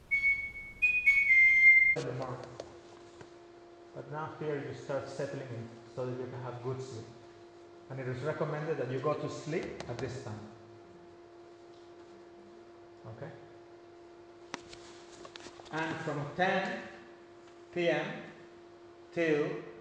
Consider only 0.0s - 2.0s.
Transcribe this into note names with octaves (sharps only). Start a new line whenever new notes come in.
C#7
D#7
C#7
C7